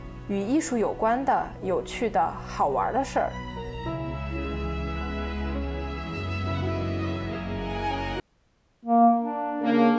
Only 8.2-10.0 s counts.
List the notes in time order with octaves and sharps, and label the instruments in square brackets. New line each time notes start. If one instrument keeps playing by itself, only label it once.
[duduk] A#3
D4
[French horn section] C#3 A#3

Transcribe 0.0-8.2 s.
与艺术有关的有趣的好玩的事儿。